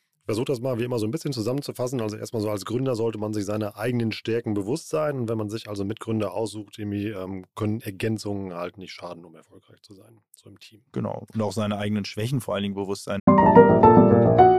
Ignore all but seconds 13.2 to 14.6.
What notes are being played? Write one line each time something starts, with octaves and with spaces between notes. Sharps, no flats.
G3 C6
A#5
A#1 A5
G3 A#4 A#5
A#1
A#2 A4 A5
G3
A#2
A#1
F#4 F#5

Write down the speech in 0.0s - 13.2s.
Versuche das mal wie immer so ein bisschen zusammenzufassen. Also erstmal so als Gründer sollte man sich seiner eigenen Stärken bewusst sein. Und wenn man sich also Mitgründer aussucht, irgendwie ähm, können Ergänzungen halt nicht schaden, um erfolgreich zu sein, so im Team. Genau. Und auch seine eigenen Schwächen vor allen Dingen bewusst sein.